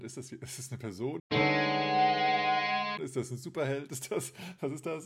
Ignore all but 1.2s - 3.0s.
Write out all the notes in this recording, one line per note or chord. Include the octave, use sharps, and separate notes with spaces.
D3 G3 G#3 D#4 A4 B4 C#5 F#5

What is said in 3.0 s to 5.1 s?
Ist das ein Superheld? Ist das, was ist das?